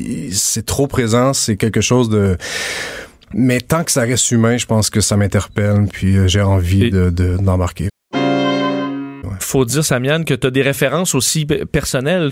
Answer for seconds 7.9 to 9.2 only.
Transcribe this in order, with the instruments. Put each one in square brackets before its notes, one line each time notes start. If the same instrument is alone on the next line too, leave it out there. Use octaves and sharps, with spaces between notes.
[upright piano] C#3 F4 [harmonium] G3 F#4 [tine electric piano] C#4 [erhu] C5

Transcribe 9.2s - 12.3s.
Ouais. Faut dire, Samiane, que tu as des références aussi personnelles.